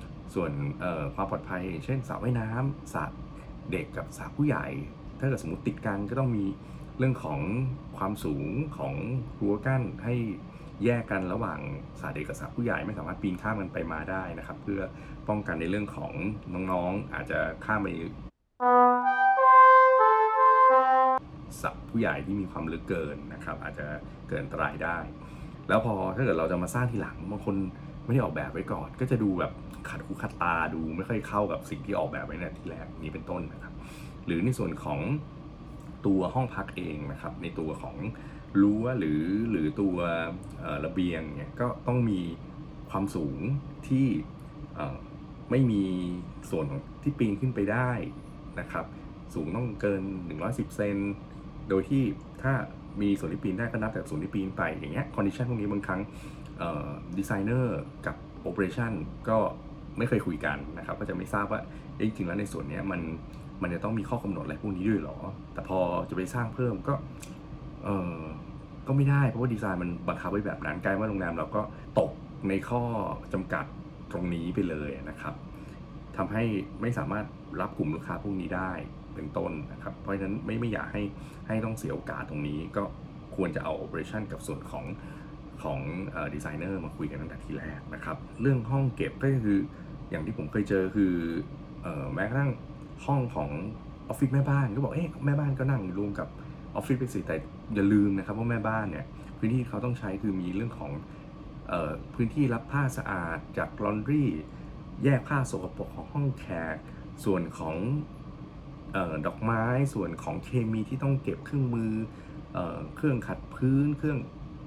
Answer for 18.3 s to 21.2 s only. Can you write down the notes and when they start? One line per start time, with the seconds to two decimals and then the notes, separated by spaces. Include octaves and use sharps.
18.61 B3
19.04 G5
19.39 C5
19.99 A4
20.37 C5
20.70 C4